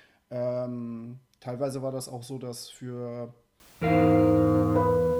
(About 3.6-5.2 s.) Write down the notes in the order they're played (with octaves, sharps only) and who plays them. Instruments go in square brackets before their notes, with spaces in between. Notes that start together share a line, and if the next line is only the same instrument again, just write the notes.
[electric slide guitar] E2 A#4 F5 [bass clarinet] G#2
[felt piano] B4